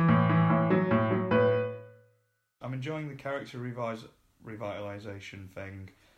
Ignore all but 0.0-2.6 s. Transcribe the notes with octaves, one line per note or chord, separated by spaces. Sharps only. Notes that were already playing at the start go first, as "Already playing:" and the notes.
Already playing: E3
A2
E3
A2
F#3
A2
F#3
A2 B4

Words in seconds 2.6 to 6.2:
I'm enjoying the character revise, revitalization thing.